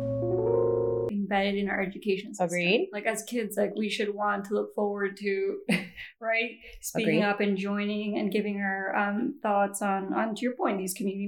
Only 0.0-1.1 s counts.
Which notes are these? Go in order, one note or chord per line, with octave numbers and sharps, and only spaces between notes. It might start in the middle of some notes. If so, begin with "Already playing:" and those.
Already playing: C2 A#2 A3 C4 C#5
F4
F#4
A4
A#4
C5